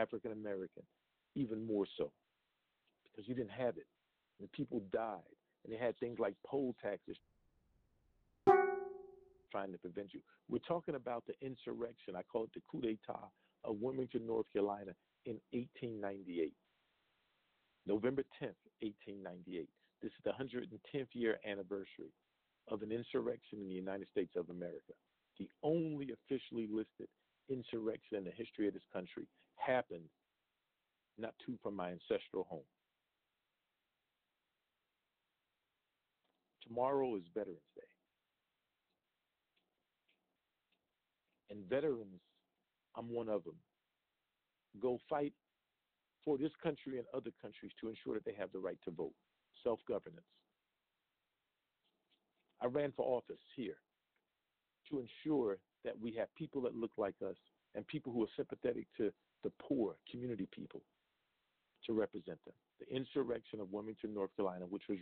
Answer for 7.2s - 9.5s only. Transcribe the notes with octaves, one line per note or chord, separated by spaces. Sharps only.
F#4 G4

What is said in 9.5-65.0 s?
trying to prevent you. We're talking about the insurrection. I call it the coup d'etat of Wilmington, North Carolina in 1898. November 10th, 1898. This is the 110th year anniversary of an insurrection in the United States of America. The only officially listed insurrection in the history of this country happened not too from my ancestral home. Tomorrow is Veterans Day. And veterans, I'm one of them, go fight for this country and other countries to ensure that they have the right to vote, self governance. I ran for office here to ensure that we have people that look like us and people who are sympathetic to the poor community people to represent them. The insurrection of Wilmington, North Carolina, which was